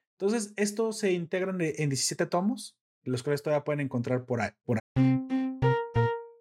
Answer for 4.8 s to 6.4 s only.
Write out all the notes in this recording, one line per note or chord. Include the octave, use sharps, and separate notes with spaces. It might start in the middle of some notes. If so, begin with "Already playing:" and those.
C3 C4
C4
C3 A#4
A#2 A#4